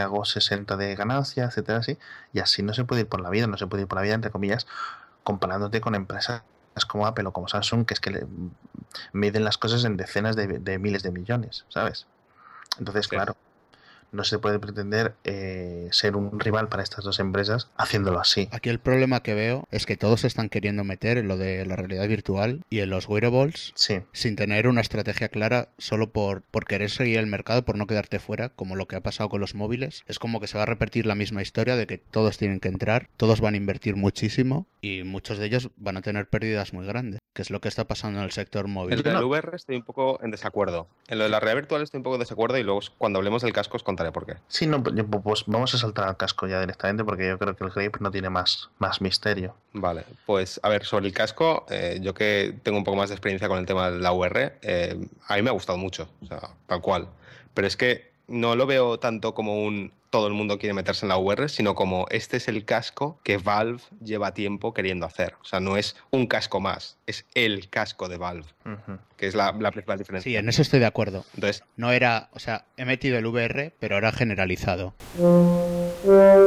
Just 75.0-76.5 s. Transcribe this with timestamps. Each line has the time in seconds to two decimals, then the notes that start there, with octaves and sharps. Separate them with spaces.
75.17 F3
76.06 G3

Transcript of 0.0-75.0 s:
hago 60 de ganancia, etcétera, así, y así no se puede ir por la vida, no se puede ir por la vida, entre comillas, comparándote con empresas como Apple o como Samsung, que es que le miden las cosas en decenas de, miles de millones, ¿sabes? Entonces, claro, no se puede pretender eh, ser un rival para estas dos empresas haciéndolo así. Aquí el problema que veo es que todos se están queriendo meter en lo de la realidad virtual y en los wearables sin tener una estrategia clara solo por, por querer seguir el mercado, por no quedarte fuera, como lo que ha pasado con los móviles. Es como que se va a repetir la misma historia de que todos tienen que entrar, todos van a invertir muchísimo y muchos de ellos van a tener pérdidas muy grandes, que es lo que está pasando en el sector móvil. En lo del VR estoy un poco en desacuerdo. En lo de la realidad virtual estoy un poco en desacuerdo y luego cuando hablemos del casco os contaré por qué. Sí, no, pues, pues vamos a saltar al casco ya directamente porque yo creo que el Grape no tiene más, más misterio. Vale, pues a ver, sobre el casco, eh, yo que tengo un poco más de experiencia con el tema de la UR, eh, a mí me ha gustado mucho, o sea, tal cual. Pero es que no lo veo tanto como un todo el mundo quiere meterse en la VR, sino como este es el casco que Valve lleva tiempo queriendo hacer. O sea, no es un casco más, es el casco de Valve, que es la, principal diferencia. Sí, en eso estoy de acuerdo. Entonces, no era, o sea, he metido el VR, pero era generalizado.